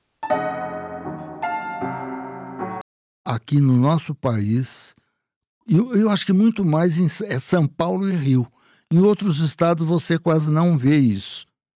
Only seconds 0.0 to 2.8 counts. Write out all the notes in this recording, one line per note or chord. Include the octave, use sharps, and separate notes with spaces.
A5
F1 F2 C#3 F3 D#5 F#5
D#2 D#3 F#3
F5 A5
C2 C3 F#3
A2 F#3